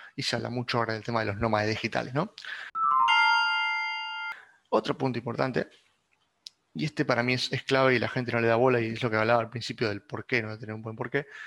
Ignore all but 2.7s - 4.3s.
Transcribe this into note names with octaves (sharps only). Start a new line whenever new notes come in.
E6
D6
C6
A#5
A5 F6 C7 F7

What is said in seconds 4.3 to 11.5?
Otro punto importante, y este para mí es, clave y la gente no le da bola, y es lo que hablaba al principio del por qué, no de tener un buen porqué,